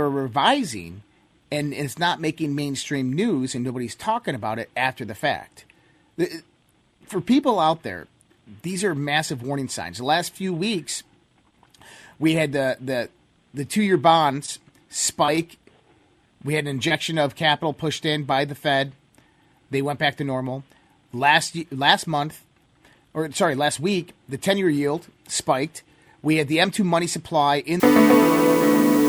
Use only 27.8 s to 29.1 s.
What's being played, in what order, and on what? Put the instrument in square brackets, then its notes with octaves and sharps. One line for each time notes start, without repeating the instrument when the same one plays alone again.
[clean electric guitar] D3 [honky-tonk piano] B3
[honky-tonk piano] A3
B3
[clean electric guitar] E2
D3